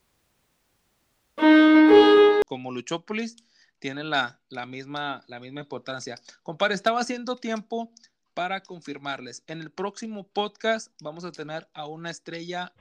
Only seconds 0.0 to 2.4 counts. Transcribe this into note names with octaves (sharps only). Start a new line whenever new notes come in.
D#4
G#4